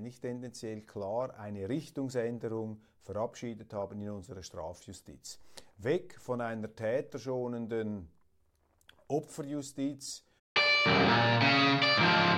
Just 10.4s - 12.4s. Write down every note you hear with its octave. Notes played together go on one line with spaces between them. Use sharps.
D5
C2 F#2
A#2
C#3
D5
G#2 F3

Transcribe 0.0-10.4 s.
nicht tendenziell klar eine Richtungsänderung verabschiedet haben in unserer Strafjustiz. Weg von einer täterschonenden Opferjustiz